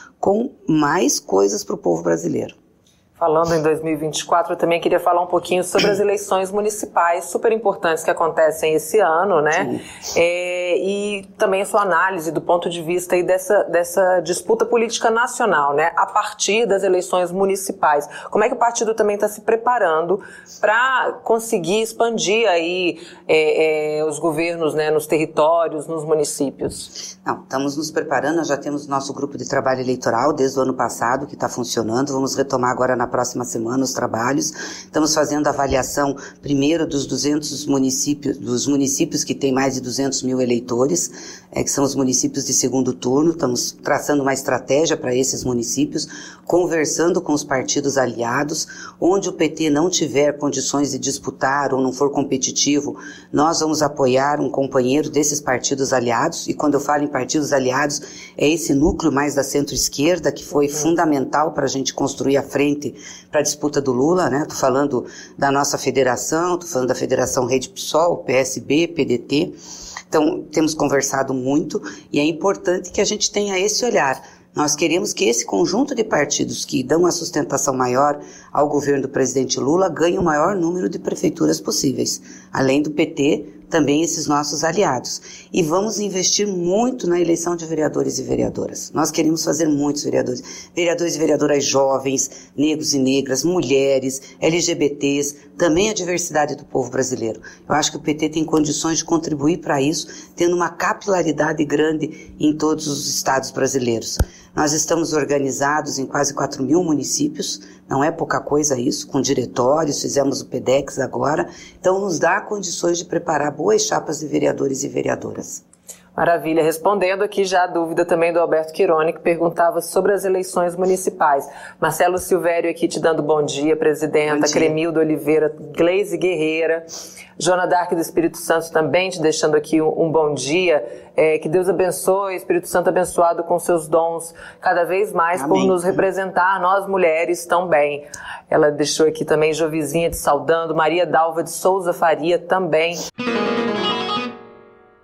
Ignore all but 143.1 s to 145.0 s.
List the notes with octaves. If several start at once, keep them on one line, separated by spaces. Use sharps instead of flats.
B3
A#3
G#3
A#3
A#3
G#3
F#3 E4
G#4
A#3 E4
F#4
G#4
B3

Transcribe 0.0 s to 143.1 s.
com mais coisas para o povo brasileiro. Falando em 2024, eu também queria falar um pouquinho sobre as eleições municipais super importantes que acontecem esse ano, né? É, e também a sua análise do ponto de vista aí dessa, dessa disputa política nacional, né? A partir das eleições municipais. Como é que o partido também está se preparando para conseguir expandir aí é, é, os governos né, nos territórios, nos municípios? Não, estamos nos preparando, nós já temos nosso grupo de trabalho eleitoral desde o ano passado que está funcionando, vamos retomar agora na próxima semana os trabalhos. Estamos fazendo avaliação primeiro dos 200 municípios, dos municípios que têm mais de 200 mil eleitores, é, que são os municípios de segundo turno. Estamos traçando uma estratégia para esses municípios, conversando com os partidos aliados, onde o PT não tiver condições de disputar ou não for competitivo, nós vamos apoiar um companheiro desses partidos aliados. E quando eu falo em partidos aliados, é esse núcleo mais da centro-esquerda que foi fundamental para a gente construir a frente para a disputa do Lula, né? Tô falando da nossa federação, tô falando da Federação Rede PSOL, PSB, PDT. Então, temos conversado muito e é importante que a gente tenha esse olhar. Nós queremos que esse conjunto de partidos que dão a sustentação maior ao governo do presidente Lula ganhe o maior número de prefeituras possíveis. Além do PT, também esses nossos aliados. E vamos investir muito na eleição de vereadores e vereadoras. Nós queremos fazer muitos vereadores. Vereadores e vereadoras jovens, negros e negras, mulheres, LGBTs, também a diversidade do povo brasileiro. Eu acho que o PT tem condições de contribuir para isso, tendo uma capilaridade grande em todos os estados brasileiros. Nós estamos organizados em quase 4 mil municípios, não é pouca coisa isso, com diretórios, fizemos o PEDEX agora, então nos dá condições de preparar boas chapas de vereadores e vereadoras. Maravilha. Respondendo aqui já a dúvida também do Alberto Quironi, que perguntava sobre as eleições municipais. Marcelo Silvério aqui te dando bom dia, presidenta. Bom dia. Cremildo Oliveira, Gleise Guerreira. Jona Dark do Espírito Santo também te deixando aqui um, um bom dia. É, que Deus abençoe, Espírito Santo abençoado com seus dons cada vez mais Amém. por nos representar, nós mulheres também. Ela deixou aqui também Jovizinha te saudando, Maria Dalva de Souza Faria também.